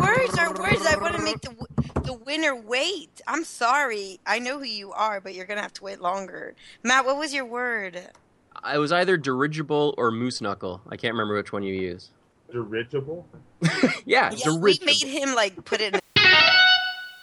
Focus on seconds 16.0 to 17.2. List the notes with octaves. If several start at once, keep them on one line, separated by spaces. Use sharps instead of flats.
G#4
F#4
D#4
E5
F#5